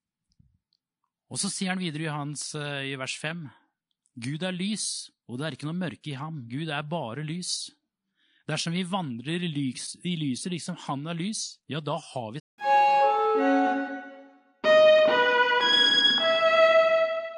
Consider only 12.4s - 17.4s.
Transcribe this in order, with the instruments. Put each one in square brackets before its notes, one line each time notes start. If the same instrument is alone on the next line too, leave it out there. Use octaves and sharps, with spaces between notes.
[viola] C#5 G#5
A4
C#4 F#5
[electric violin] D#5
B4
G#6
E5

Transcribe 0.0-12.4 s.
Og så sier han videre i, hans, eh, i vers 5 Gud er lys, og det er ikke noe mørke i ham. Gud er bare lys. Dersom vi vandrer i, lys, i lyset liksom han er lys, ja, da har vi